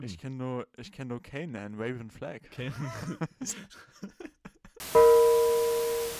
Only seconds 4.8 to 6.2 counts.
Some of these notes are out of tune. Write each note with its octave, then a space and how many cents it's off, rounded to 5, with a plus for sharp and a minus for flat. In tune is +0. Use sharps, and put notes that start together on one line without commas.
A#4 +0 D#5 +0 B5 +0